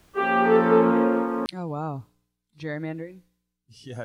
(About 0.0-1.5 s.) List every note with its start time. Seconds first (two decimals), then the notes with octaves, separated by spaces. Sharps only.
0.17 F3 A#3 C#4 G4
0.48 A4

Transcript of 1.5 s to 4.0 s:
Oh wow, gerrymandering. yeah,